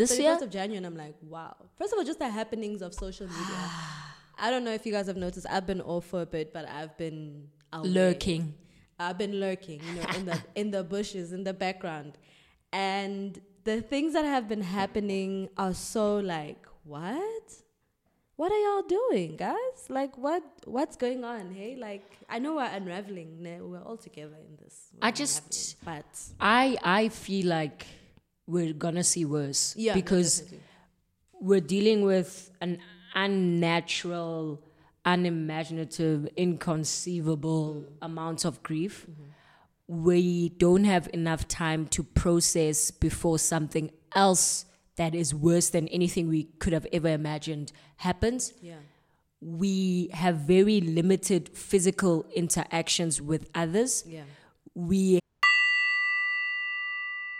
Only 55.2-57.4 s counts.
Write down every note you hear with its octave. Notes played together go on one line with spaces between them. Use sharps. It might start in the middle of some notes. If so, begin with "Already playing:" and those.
D6 B6 F7